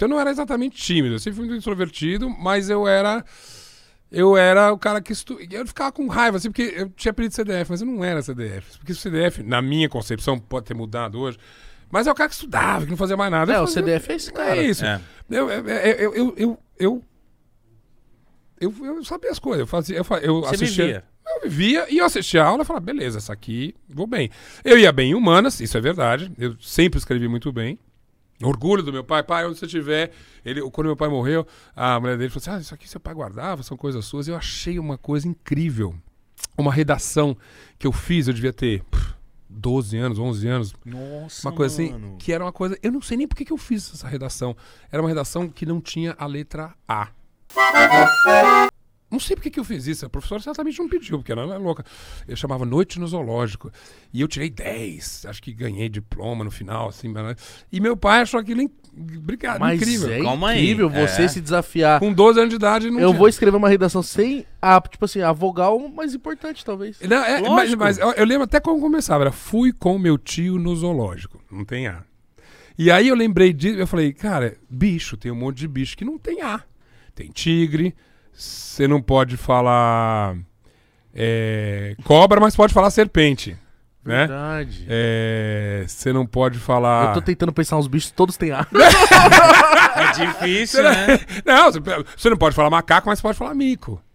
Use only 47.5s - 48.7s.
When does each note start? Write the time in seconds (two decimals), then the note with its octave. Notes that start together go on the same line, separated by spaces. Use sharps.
47.57 G4 E5 B5 C6
47.74 A#2 D4 E5 F5 G6
47.91 F#2 D3 D#3 F#5 B5
48.06 F6
48.27 G#3 F#4 C#5 G#5
48.41 B3 G4 G#4